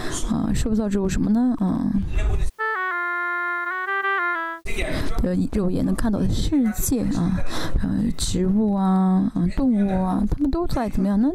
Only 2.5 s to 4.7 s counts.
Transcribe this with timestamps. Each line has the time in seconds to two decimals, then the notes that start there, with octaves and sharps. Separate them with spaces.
2.59 A4
2.75 F#4
2.91 F4
3.65 F4
3.72 F#4
3.87 G4
4.03 G4
4.19 F4
4.35 E4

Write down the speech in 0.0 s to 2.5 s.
啊，受造之物什么呢？啊，